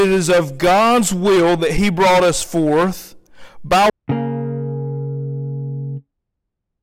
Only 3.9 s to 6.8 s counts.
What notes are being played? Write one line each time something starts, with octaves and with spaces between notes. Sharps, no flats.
C#3 A#3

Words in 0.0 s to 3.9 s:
it is of God's will that He brought us forth by